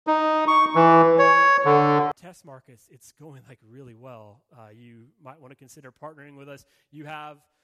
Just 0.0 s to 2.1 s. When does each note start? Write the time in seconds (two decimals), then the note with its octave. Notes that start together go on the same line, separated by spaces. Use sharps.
0.07 D#4
0.48 C#6
0.75 E3
1.19 C#5
1.65 D3